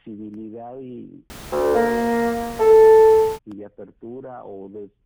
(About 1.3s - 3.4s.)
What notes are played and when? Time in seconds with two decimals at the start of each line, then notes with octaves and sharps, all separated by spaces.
1.52 D2
1.75 A#3
2.60 A4